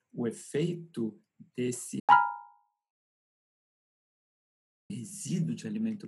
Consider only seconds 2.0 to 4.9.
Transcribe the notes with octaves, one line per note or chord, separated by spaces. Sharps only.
G#5 A#5 B5 F6